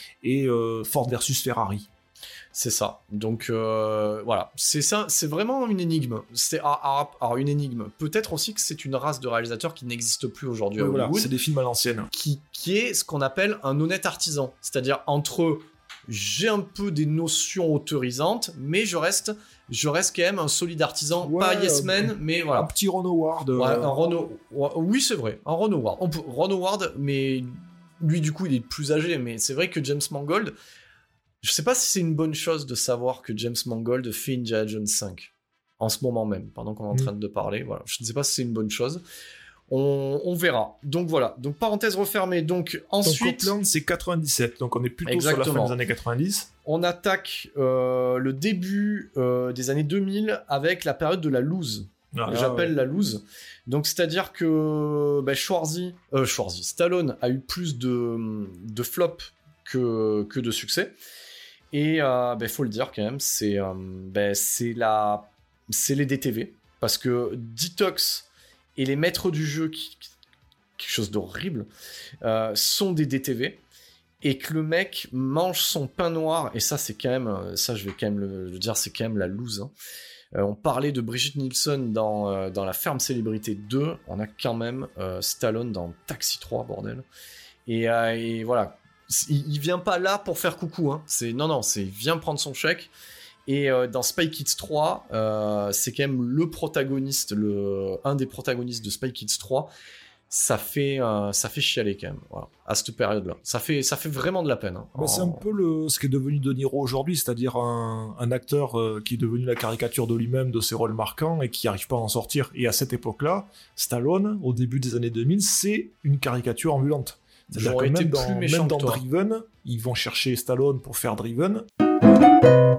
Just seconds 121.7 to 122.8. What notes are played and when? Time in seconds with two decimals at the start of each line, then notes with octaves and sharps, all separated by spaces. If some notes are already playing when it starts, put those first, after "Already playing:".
121.80 D#4 F#4
122.01 E3 G#3 B3 C4 E4
122.19 D4 D#4 D#5 F#5
122.42 C3 B4 C5 D#5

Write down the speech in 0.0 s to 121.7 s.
et Ford versus Ferrari. C'est ça. Donc euh, voilà, c'est ça, c'est vraiment une énigme. C'est ah, alors une énigme. Peut-être aussi que c'est une race de réalisateurs qui n'existe plus aujourd'hui à voilà, c'est des films à l'ancienne. qui, qui est ce qu'on appelle un honnête artisan. C'est-à-dire entre j'ai un peu des notions autorisantes, mais je reste, je reste quand même un solide artisan, Ouais, pas yes euh, man, mais Un voilà. petit Ron Howard. euh, Ouais, un Ron- oui, c'est vrai, un Ron Howard. Ron Howard, mais lui, du coup, il est plus âgé, mais c'est vrai que James Mangold, je sais pas si c'est une bonne chose de savoir que James Mangold fait Indiana Jones 5 en ce moment même, pendant qu'on est en Mm. train de parler. Voilà, je ne sais pas si c'est une bonne chose. On, on verra. Donc voilà. Donc parenthèse refermée. Donc ensuite, c'est 97, donc on est plutôt sur la Exactement. fin des années 90. on attaque euh, le début euh, des années 2000 avec la période de la loose. Ah, que j'appelle la loose. Donc c'est-à-dire que bah, Schwarzy, euh, Schwarzy, Stallone a eu plus de, de flops que, que de succès. Et il faut le dire quand même, c'est euh, c'est la les DTV parce que Detox et les maîtres du jeu qui, quelque chose d'horrible euh, sont des DTV et que le mec mange son pain noir et ça c'est quand même euh, ça je vais quand même le, dire c'est quand même la loose hein. Euh, on parlait de Brigitte Nielsen dans, euh, dans La Ferme Célébrité 2. On a quand même euh, Stallone dans Taxi 3, bordel. Et, euh, et voilà. Il, il vient pas là pour faire coucou. Hein. C'est, non, non, c'est il vient prendre son chèque. Et euh, dans Spy Kids 3, euh, c'est quand même le protagoniste, le, un des protagonistes de Spy Kids 3. Ça fait, euh, ça fait chialer quand même, voilà, à cette période-là. Ça fait, ça fait vraiment de la peine. hein. Bah, c'est un peu le, ce qui est devenu De Niro aujourd'hui, c'est-à-dire un, un acteur qui est devenu la caricature de lui-même, de ses rôles marquants, et qui n'arrive pas à en sortir. Et à cette époque-là, Stallone, au début des années 2000, c'est une caricature ambulante. C'est-à-dire que même plus dans, méchant même dans. Driven, ils vont chercher Stallone pour faire Driven.